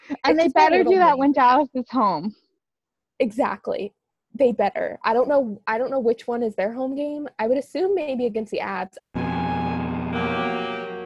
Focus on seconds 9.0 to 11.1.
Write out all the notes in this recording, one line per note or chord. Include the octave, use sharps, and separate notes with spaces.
F2 B2 G#5
F#3 A#3 G4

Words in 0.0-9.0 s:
and they better do that when Dallas is home. Exactly, they better. I don't know. I don't know which one is their home game. I would assume maybe against the Avs.